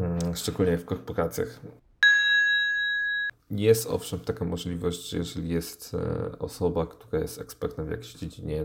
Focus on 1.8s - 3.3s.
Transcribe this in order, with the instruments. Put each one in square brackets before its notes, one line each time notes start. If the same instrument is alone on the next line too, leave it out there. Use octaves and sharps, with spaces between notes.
[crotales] G#6